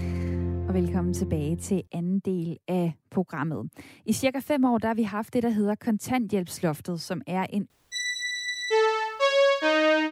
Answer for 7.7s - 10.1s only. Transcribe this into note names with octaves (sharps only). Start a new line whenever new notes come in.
B6
A4
C#5
D#4